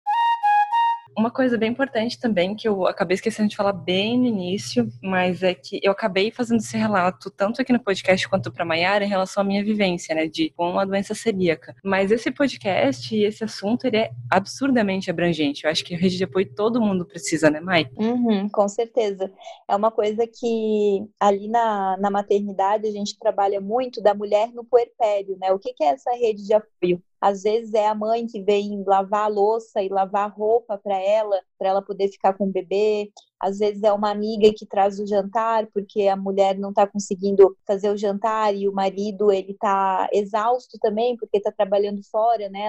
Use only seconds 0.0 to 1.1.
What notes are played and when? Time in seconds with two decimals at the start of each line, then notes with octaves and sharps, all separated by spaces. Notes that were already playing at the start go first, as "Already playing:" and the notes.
0.07 G#5
0.14 A#5
0.43 G#5
0.72 A#5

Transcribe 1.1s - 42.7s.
Uma coisa bem importante também que eu acabei esquecendo de falar bem no início, mas é que eu acabei fazendo esse relato tanto aqui no podcast quanto para Maiara em relação à minha vivência, né, de com uma doença celíaca. Mas esse podcast e esse assunto ele é absurdamente abrangente. Eu acho que a rede de apoio todo mundo precisa, né, Mai? Uhum, com certeza. É uma coisa que ali na, na maternidade a gente trabalha muito da mulher no puerpério, né? O que, que é essa rede de apoio? Às vezes é a mãe que vem lavar a louça e lavar roupa para ela, para ela poder ficar com o bebê. Às vezes é uma amiga que traz o jantar, porque a mulher não está conseguindo fazer o jantar e o marido ele está exausto também, porque está trabalhando fora, né?